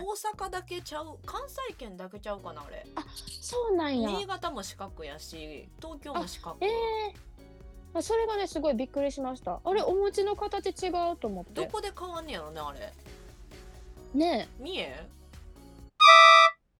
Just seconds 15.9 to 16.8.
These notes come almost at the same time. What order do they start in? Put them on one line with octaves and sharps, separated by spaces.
D#6 D6 E5